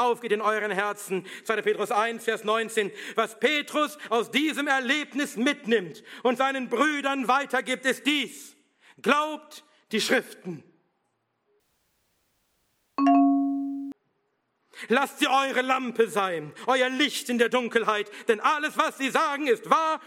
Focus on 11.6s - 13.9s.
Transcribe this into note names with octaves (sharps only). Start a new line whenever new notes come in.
C#4
F5
C#4